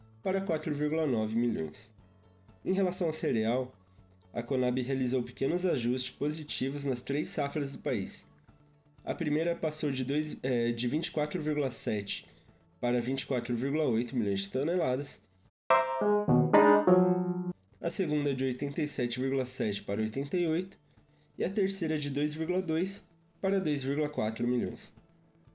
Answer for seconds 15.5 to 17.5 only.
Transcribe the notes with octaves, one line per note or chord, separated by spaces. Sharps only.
C5 E5 A#5 D6
G#3
D#2 B2
G#3 D4 D#4 A#5 B5 A6
F3 F#3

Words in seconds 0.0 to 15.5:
para 4,9 milhões. Em relação ao cereal, a Conab realizou pequenos ajustes positivos nas três safras do país, a primeira passou de, é, de 24,7 para 24,8 milhões de toneladas,